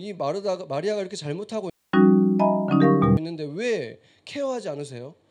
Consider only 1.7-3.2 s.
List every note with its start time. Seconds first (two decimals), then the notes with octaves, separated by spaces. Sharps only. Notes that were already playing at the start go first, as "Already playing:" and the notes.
1.93 F3 G3 C#4 D#4 F#4
2.39 D#5 E5 G#5 A#5 B5
2.68 D3 F#3 C#4 D#4
2.80 G4 A#4 F5 C#6
3.01 E2 B2 G3 A#4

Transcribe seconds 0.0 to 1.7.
이 마르다가 마리아가 이렇게 잘못하고